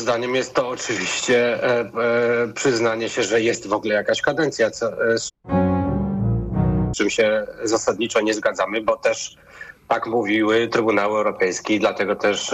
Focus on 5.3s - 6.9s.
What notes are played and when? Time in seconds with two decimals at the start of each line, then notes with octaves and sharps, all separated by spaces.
5.47 F#2 F#3 C4 C#4
5.82 D2 A#2 D3 G3
6.16 A#1 A#2
6.51 B1 F#2 A2 D#3 F#3